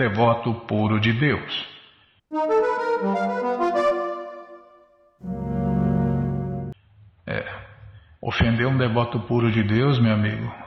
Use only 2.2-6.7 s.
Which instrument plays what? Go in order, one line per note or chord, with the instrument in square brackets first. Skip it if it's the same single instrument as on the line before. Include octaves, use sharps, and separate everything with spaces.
[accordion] D#4
A4
B4
A#4
G3
F5
B4
B3
F4
D5
[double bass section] C#2 G2 A#2 F#3 A#3